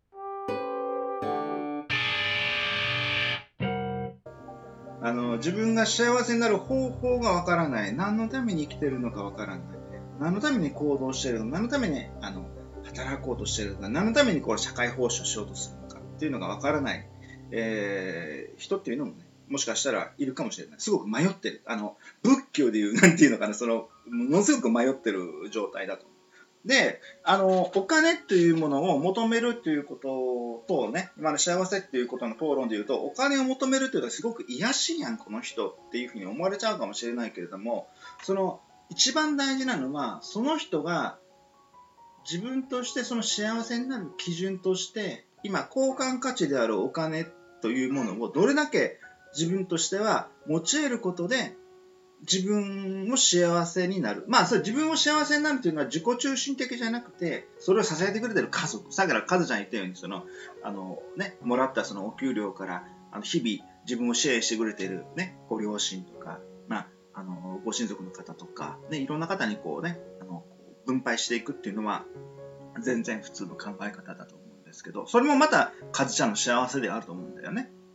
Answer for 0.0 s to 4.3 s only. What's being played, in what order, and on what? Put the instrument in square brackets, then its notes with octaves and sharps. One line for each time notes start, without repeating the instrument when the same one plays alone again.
[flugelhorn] G4
[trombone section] C#4 A4 C5 [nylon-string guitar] B4
[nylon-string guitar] D3 [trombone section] E3 A3 F#4
[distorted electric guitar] D4 G#4
[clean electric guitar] C2 F2 G3 A#4 C5 F#5